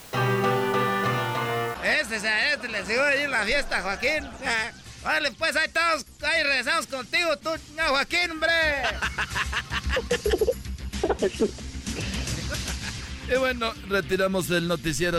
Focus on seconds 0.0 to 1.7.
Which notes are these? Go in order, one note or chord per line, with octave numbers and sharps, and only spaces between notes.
B2 G3 C#4 G4
G3 B3 D4 G4
G3 B3 D4 G4
A#2 A#3 D4
A#2 A#3 D4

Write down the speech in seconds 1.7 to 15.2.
Este, se- este le siguió ahí la fiesta, Joaquín. Vale, pues ahí estamos, ahí regresamos contigo, tú, no, Joaquín, hombre. Y bueno, retiramos el noticiero.